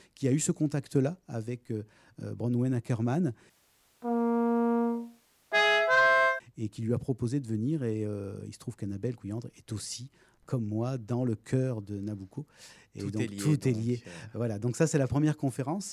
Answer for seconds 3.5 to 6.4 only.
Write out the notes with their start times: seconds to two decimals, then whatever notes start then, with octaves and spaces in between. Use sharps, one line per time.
4.05 A#3
5.54 G#4 E5
5.89 C5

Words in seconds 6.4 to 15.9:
et qui lui a proposé de venir. Et il se trouve qu'Annabelle Couillandre est aussi comme moi dans le cœur de Nabucco. Et tout donc est lié, tout est lié. Euh. Voilà, donc ça c'est la première conférence.